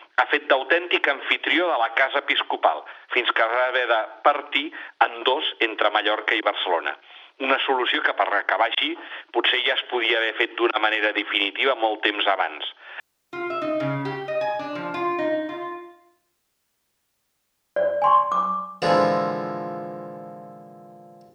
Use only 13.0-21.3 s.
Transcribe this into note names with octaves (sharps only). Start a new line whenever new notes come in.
F4
E5
D#4
C#3
G4
D#5
G#5
D4
F3
F4
D#4
F4
D5
G#5 C6 C#6
D6
A#2 D3 E3 F3 G#3